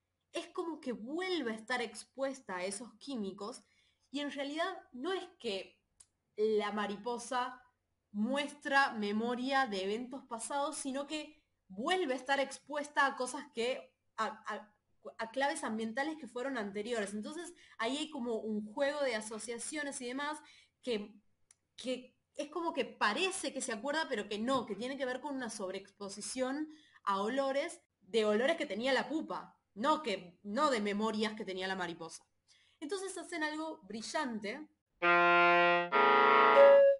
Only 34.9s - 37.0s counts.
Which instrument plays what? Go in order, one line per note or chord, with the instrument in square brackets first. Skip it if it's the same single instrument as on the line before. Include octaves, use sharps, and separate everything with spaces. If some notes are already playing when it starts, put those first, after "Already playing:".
[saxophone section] F3
E2 C#3 A3
[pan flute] C#5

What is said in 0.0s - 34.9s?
es como que vuelve a estar expuesta a esos químicos y en realidad no es que la mariposa muestra memoria de eventos pasados, sino que vuelve a estar expuesta a cosas que, a, claves ambientales que fueron anteriores. Entonces ahí hay como un juego de asociaciones y demás que, que es como que parece que se acuerda, pero que no, que tiene que ver con una sobreexposición a olores de olores que tenía la pupa, no, que, no de memorias que tenía la mariposa. Entonces hacen algo brillante.